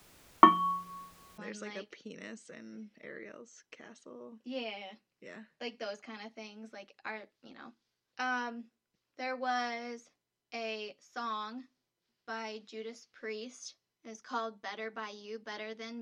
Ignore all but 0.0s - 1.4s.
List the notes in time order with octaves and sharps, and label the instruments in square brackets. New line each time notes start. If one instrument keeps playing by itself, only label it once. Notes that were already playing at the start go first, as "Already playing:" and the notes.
[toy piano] C#6